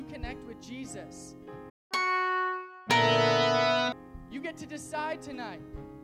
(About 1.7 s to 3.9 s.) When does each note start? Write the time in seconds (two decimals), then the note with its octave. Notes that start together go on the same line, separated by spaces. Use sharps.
1.94 F#4 C#6
2.91 A#2 D3 B3 A#4 E5 A5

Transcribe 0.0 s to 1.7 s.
you connect with Jesus,